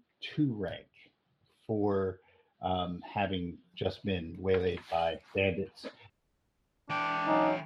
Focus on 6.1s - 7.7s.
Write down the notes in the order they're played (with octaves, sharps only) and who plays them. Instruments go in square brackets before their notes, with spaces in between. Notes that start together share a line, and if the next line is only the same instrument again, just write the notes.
[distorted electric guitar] E3 G5 [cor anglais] D4
[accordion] F#3 C#4 [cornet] D#4